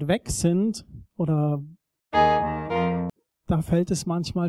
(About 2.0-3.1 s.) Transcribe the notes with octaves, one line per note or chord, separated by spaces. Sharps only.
D#2 D#3 D#4 G#4
D#2 D#3
F2 F3 F4 A#4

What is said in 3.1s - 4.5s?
da fällt es manchmal